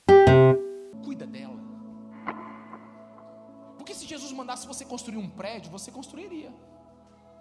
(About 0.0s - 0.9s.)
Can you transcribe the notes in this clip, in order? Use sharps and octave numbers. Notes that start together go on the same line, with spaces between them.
G4
C3